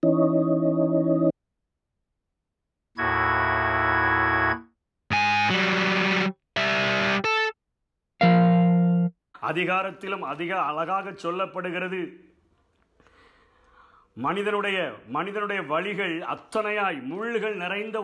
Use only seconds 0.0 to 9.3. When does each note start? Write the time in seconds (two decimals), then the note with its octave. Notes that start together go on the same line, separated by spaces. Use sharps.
0.03 E3 C#4 D#4
2.97 D#2 A2 E4 F#4 G#6
5.11 G#2 G#5
5.50 F#3 G3
6.57 G3 E5
7.24 A4
8.21 F3 A#4 F5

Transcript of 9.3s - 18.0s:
அதிகாரத்திலும் அதிக அழகாக சொல்லப்படுகிறது. மனிதனுடைய மனிதனுடைய வழிகள் அத்தனையாய் முள்கள் நிறைந்த